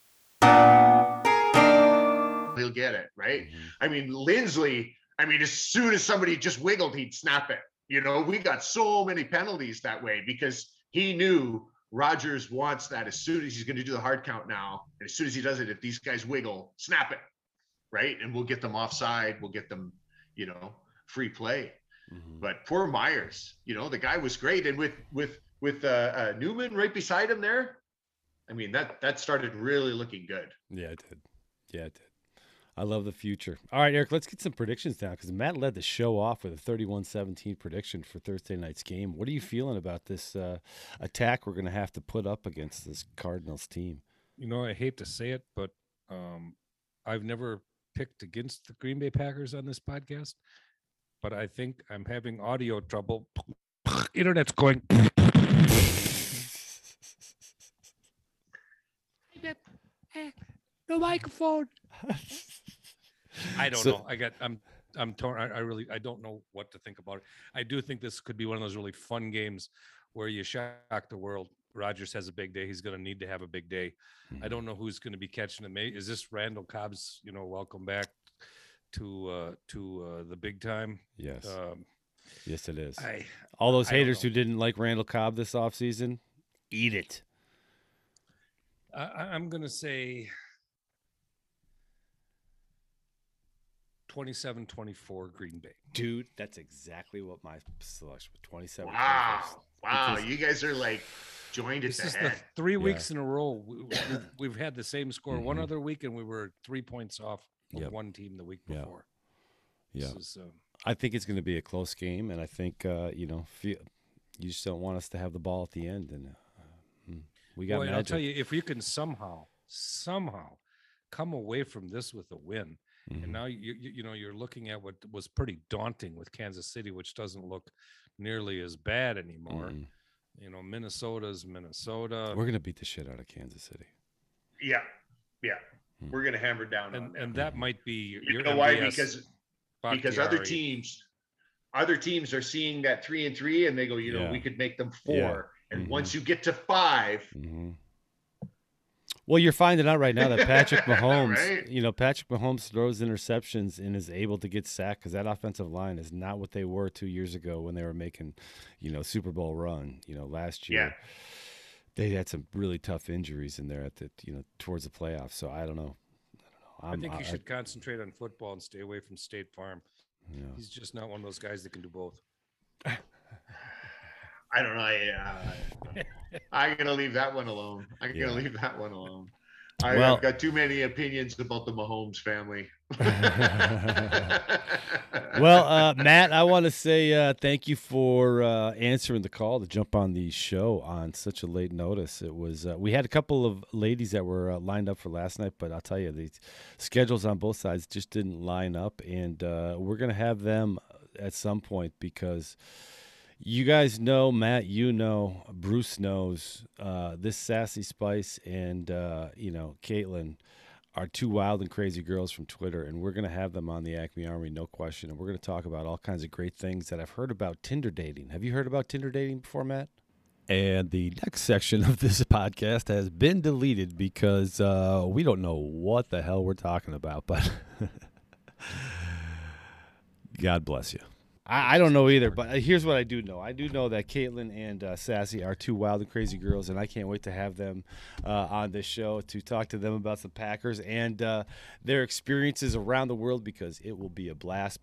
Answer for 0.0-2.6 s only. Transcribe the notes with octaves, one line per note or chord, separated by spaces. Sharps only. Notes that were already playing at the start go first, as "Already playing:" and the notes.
A#2 B3 D4 F#5
G#4 A#4
D#3 A#3 D4